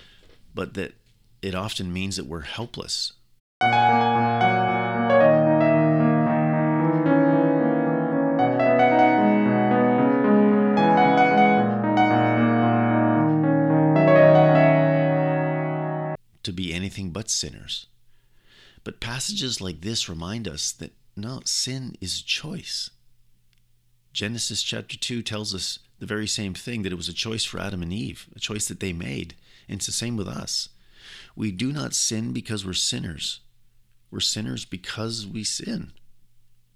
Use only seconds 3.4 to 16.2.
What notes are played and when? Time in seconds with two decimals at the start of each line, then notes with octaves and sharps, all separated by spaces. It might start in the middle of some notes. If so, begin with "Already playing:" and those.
3.61 A#2 F#5
3.73 G#5
3.82 F#5
3.89 A#3
4.01 G#5
4.15 A#2
4.41 F#3 F#5
4.68 A#2
4.95 A#3
5.10 C#5
5.20 D#3 D#5
5.47 D#4
5.61 E5
5.74 D#3
6.00 A#3
6.27 D#3
6.53 D#4
6.80 E3
7.06 C#4
7.33 E3
7.60 A#3
7.86 E3
8.13 C#4
8.39 B2 F#5
8.59 E5
8.66 B3
8.79 F#5
8.92 D#4
8.99 F#5
9.18 G#3
9.46 B2
9.71 B3
9.98 C#3
10.24 G#3
10.52 C#4
10.77 E3 G#5
10.97 F#5
11.04 C#3
11.17 F#5
11.31 G#3
11.38 F#5
11.57 A#2
11.84 D#4
11.97 F#5
12.10 A#2
12.37 A#3
12.63 A#2
12.90 D#4
13.16 D#3
13.43 C#4
13.70 D#3
13.95 F#3 E5
14.08 C#5
14.15 D#5
14.22 D#3
14.35 F#5
14.49 C#4
14.55 E5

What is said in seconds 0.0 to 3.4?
but that it often means that we're helpless